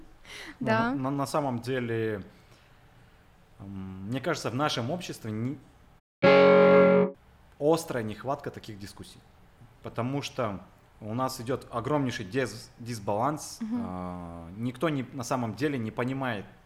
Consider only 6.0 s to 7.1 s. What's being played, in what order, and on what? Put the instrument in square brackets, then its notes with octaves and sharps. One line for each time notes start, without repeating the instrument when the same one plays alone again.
[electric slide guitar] F#3 G#4 [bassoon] C#4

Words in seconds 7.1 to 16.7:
острая нехватка таких дискуссий. Потому что у нас идет огромнейший дис, дисбаланс. Угу. никто не, на самом деле не понимает